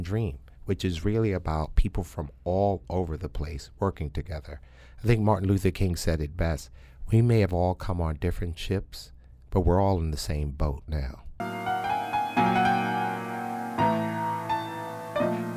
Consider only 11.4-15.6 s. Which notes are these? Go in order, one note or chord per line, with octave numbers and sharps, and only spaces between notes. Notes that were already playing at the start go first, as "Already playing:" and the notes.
Already playing: A2 F#3 A#3 F5
F#5
G5
G#5
G#5
A#2 F#3 A#3 G#5
G5
F#5
G5
A2 E3 A3 A#5
A5
D5
A#2 F3 A3 D#5